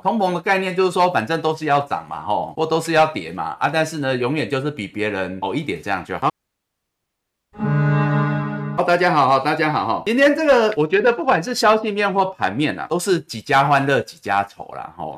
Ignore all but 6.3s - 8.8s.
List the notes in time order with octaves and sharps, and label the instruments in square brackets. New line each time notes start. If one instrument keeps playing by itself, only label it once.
[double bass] D3 G#3